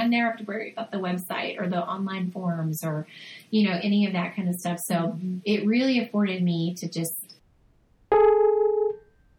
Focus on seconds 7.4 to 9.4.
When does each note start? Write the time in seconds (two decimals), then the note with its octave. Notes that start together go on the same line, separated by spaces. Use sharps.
8.12 G#4 A4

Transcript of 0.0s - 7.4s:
I never have to worry about the website or the online forums or, you know, any of that kind of stuff. So it really afforded me to just